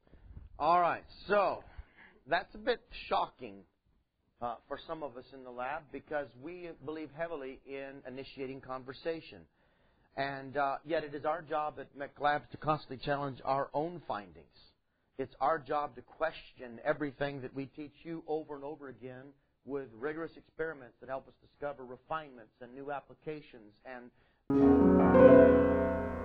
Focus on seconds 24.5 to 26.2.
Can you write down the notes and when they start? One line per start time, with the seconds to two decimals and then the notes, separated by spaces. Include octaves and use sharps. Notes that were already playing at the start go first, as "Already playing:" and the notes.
Already playing: C#3
24.61 E2
24.80 F#3
24.99 E2
25.14 C5
25.18 C#3 B4
25.28 E5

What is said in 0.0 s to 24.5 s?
All right. So that's a bit shocking uh, for some of us in the lab because we believe heavily in initiating conversation. And uh, yet it is our job at MECLabs to constantly challenge our own findings. It's our job to question everything that we teach you over and over again with rigorous experiments that help us discover refinements and new applications. And